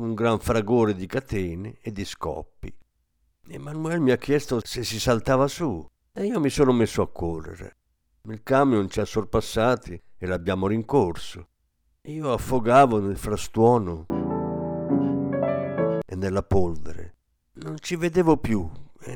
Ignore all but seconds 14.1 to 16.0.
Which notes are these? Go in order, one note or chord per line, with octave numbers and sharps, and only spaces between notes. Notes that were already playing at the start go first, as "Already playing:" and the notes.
Already playing: E2 C#3 E3 G3 B3
A4
F#2 C#3 G3 B3
C#5
E5
D5
D5
E3 A3 C#5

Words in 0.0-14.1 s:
un gran fragore di catene e di scoppi. Emanuele mi ha chiesto se si saltava su e io mi sono messo a correre. Il camion ci ha sorpassati e l'abbiamo rincorso. Io affogavo nel frastuono